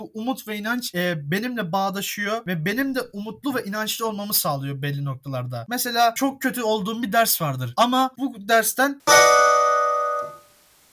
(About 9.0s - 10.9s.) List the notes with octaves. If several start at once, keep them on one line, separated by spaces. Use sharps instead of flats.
D4 B4 D#5 F#5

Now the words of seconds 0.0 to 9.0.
bu umut ve inanç e, benimle bağdaşıyor ve benim de umutlu ve inançlı olmamı sağlıyor belli noktalarda. Mesela çok kötü olduğum bir ders vardır. Ama bu dersten